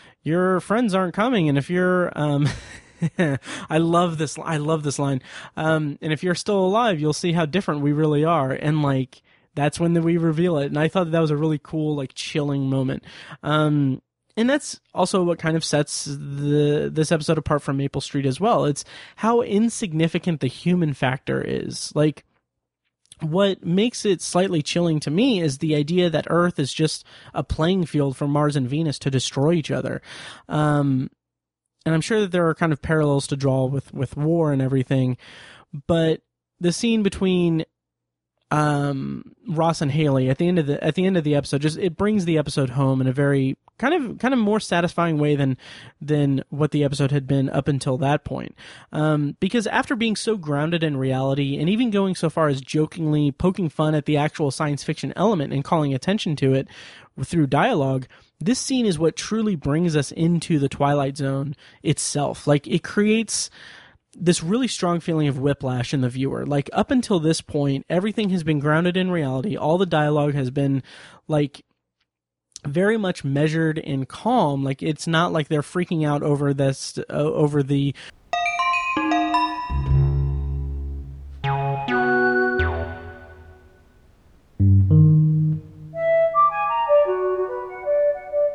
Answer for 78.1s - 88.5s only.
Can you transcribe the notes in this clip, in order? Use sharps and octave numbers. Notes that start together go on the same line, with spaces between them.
F5
D7
C6
D#7
D#4
F5
B5
C#2
C#2 C#3
C#3 G#5
B3 F#4 F#6
E2
G2
D#3
E5
D6
G#5
A#5
D5
F#4
F#4
B4
F#5
D5
F#5
D5